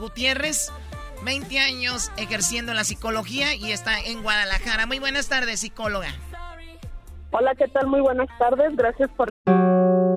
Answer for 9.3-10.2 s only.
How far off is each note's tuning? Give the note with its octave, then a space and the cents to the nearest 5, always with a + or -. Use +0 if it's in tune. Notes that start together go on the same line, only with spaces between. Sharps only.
F#3 -10 G4 +0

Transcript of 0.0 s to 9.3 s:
Gutiérrez. 20 años ejerciendo la psicología y está en Guadalajara. Muy buenas tardes, psicóloga. Hola, ¿qué tal? Muy buenas tardes. Gracias por